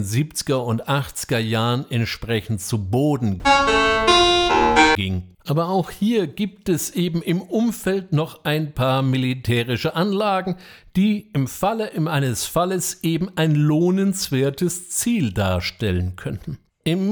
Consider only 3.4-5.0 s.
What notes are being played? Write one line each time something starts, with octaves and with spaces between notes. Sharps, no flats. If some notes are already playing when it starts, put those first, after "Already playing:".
C#4
A3
F4
D#2
D#3